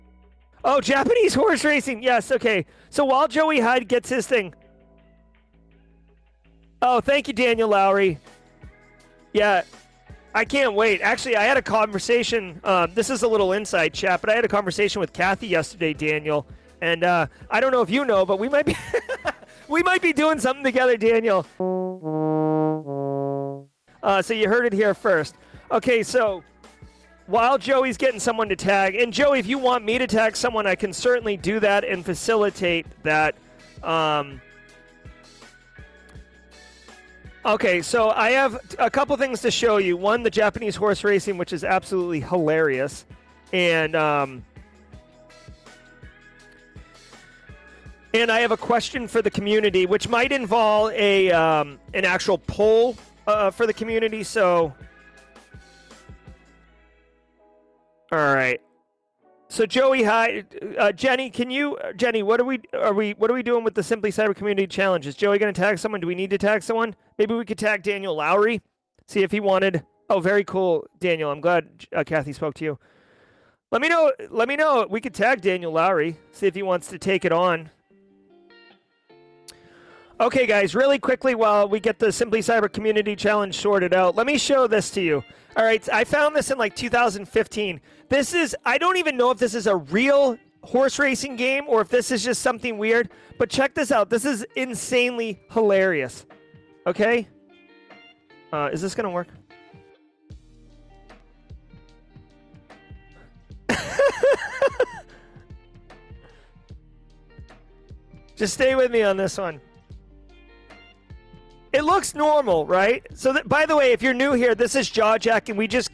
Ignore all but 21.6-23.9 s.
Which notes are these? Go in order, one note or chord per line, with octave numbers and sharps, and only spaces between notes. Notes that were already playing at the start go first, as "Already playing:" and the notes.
Already playing: F#3
D#3
C#3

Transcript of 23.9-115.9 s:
Uh, so you heard it here first. Okay, so while Joey's getting someone to tag, and Joey, if you want me to tag someone, I can certainly do that and facilitate that. Um, okay, so I have a couple things to show you. One, the Japanese horse racing, which is absolutely hilarious, and um, and I have a question for the community, which might involve a um, an actual poll uh, for the community. So, all right. So Joey, hi, uh, Jenny. Can you, Jenny? What are we? Are we? What are we doing with the Simply Cyber Community Challenge? Is Joey going to tag someone? Do we need to tag someone? Maybe we could tag Daniel Lowry. See if he wanted. Oh, very cool, Daniel. I'm glad uh, Kathy spoke to you. Let me know. Let me know. We could tag Daniel Lowry. See if he wants to take it on. Okay, guys, really quickly while we get the Simply Cyber Community Challenge sorted out, let me show this to you. All right, I found this in like 2015. This is, I don't even know if this is a real horse racing game or if this is just something weird, but check this out. This is insanely hilarious. Okay? Uh, is this going to work? just stay with me on this one. It looks normal, right? So, by the way, if you're new here, this is Jaw Jack, and we just